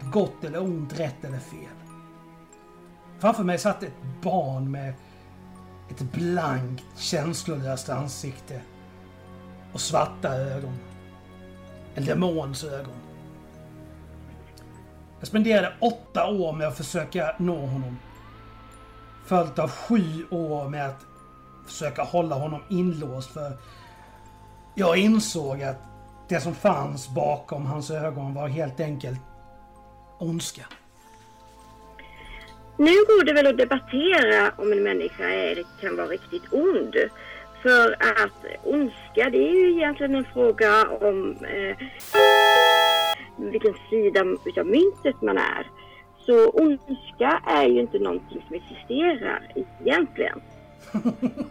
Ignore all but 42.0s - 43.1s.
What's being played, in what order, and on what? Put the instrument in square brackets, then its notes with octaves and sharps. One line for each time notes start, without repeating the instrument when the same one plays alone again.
[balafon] G#4 C5 [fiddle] E5 G#5 [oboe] A5
[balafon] B4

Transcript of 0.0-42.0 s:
Gott eller ont, rätt eller fel. Framför mig satt ett barn med ett blankt, känslolöst ansikte. Och svarta ögon. En demons ögon. Jag spenderade åtta år med att försöka nå honom. Följt av sju år med att försöka hålla honom inlåst för jag insåg att det som fanns bakom hans ögon var helt enkelt ondska. Nu går det väl att debattera om en människa är, kan vara riktigt ond. För att ondska det är ju egentligen en fråga om eh,